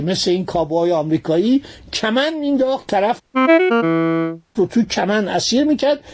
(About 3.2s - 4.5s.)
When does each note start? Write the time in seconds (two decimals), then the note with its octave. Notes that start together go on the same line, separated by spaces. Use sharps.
3.36 C4
3.47 E4
3.59 F#4
3.71 A#3
3.82 E3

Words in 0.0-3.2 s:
مثل این کابوهای آمریکایی کمن مینداخت طرف